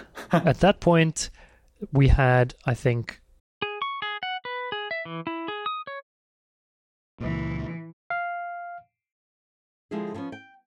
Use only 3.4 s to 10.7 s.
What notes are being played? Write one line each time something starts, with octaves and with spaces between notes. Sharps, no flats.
G#4
C#6
G#4
F#5
B4
G#4
E5
E3
E4
G#4
D#6
C#5
C#2 A#2 E3
F5
D3 F3 G#3 E4 G4 G#4
D3 F3 B3 C#4
G5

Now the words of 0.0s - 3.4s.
at that point, we had, I think,